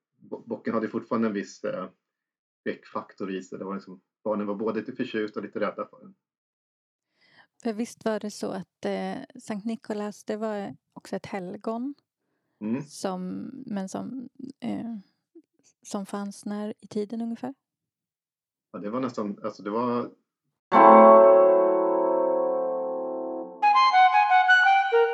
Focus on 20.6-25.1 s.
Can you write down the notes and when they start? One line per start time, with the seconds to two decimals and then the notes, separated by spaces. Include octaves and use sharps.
20.72 F#3 A3 C4 E4
23.62 G#5
23.74 C6
23.92 F#5
24.13 G#5
24.29 F#5
24.48 F#6
24.65 G5
24.92 A#4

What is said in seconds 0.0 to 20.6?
bocken hade fortfarande en viss eh, skräckfaktor i sig. Det var liksom, barnen var både lite förtjusta och lite rädda för den. För visst var det så att eh, Sankt Nikolaus det var också ett helgon mm. som, men som, eh, som fanns när i tiden ungefär? Ja, det var nästan, alltså det var